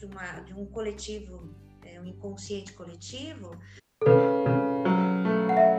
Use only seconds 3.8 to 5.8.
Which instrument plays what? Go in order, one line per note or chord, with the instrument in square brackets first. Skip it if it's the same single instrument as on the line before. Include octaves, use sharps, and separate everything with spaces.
[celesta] A4
[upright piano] C#3 [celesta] B4
[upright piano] C#3
F#3
A3
[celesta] F#5
E5